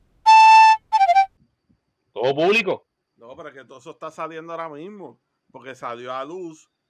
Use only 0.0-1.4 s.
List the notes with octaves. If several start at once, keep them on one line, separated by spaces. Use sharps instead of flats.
A5
A5
G5
F5
G5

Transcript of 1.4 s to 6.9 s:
Todo público. No, pero que todo eso está saliendo ahora mismo. Porque salió a luz.